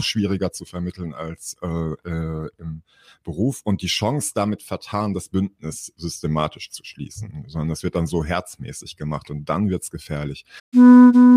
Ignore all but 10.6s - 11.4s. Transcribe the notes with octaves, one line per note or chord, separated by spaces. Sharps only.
B3
B3